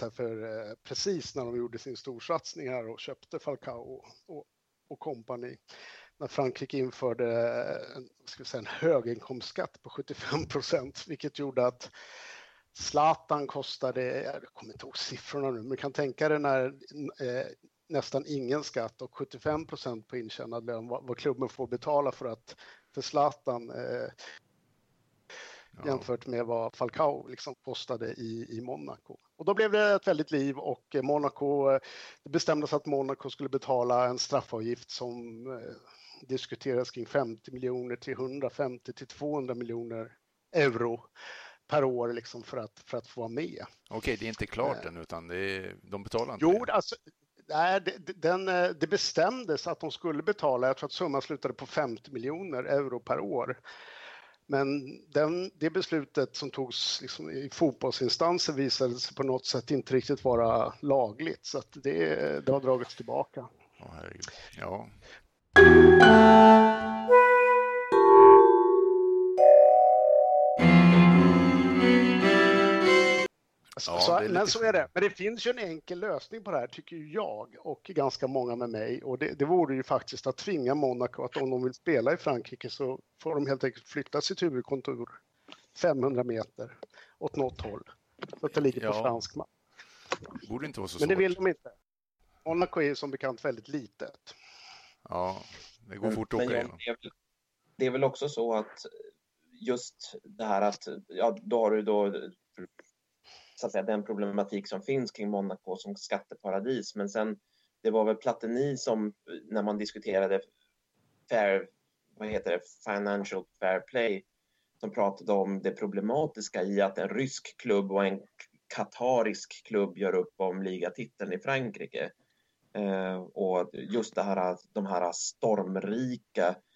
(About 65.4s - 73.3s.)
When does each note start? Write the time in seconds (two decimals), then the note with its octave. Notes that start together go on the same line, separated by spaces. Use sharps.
65.56 E2 F#4 G4 G#6
66.00 A3 G5 F#6
67.08 B4
67.92 F4 G4 A#4 A5 B5 C#6
68.39 F#4
69.37 C5 D5 D#5 F#5
70.59 E2 F3 F4
71.12 F#2 C4
71.76 F#3 B3
72.21 G3 E4
72.81 F#4 C5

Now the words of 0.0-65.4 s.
här för eh, precis när de gjorde sin storsatsning här och köpte Falcao och, och kompani. När Frankrike införde eh, en, ska säga, en höginkomstskatt på 75 procent, vilket gjorde att Zlatan kostade, jag kommer inte ihåg siffrorna nu, men kan tänka dig när eh, nästan ingen skatt och 75 procent på intjänad lön vad, vad klubben får betala för att för Zlatan eh, ja. jämfört med vad Falcao liksom kostade i, i Monaco. Och då blev det ett väldigt liv och Monaco, det bestämdes att Monaco skulle betala en straffavgift som eh, diskuteras kring 50 miljoner till 150 till 200 miljoner euro per år liksom för, att, för att få vara med. Okej, det är inte klart eh. än utan det är, de betalar inte? Jo, alltså, Nej, det, den, eh, det bestämdes att de skulle betala, jag tror att summan slutade på 50 miljoner euro per år. Men den, det beslutet som togs liksom i fotbollsinstanser visade sig på något sätt inte riktigt vara lagligt så att det, det har dragits tillbaka. Oh, ja.